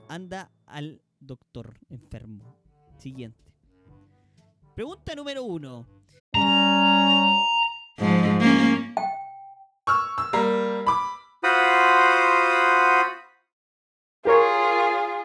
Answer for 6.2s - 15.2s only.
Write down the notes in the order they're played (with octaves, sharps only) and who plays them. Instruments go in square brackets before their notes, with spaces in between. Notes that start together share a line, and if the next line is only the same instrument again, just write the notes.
[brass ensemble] G3 C#4 [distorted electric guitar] A#5
[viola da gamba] G#2 F3
A#3 C#4
[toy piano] G5
[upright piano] C#6 E6 F6
E6
G3 A#3 A#5
B5 D6
[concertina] F4 F#4 C5 F#5 B5 D#6
[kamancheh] F4 G#4 [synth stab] G4 A#4 C#5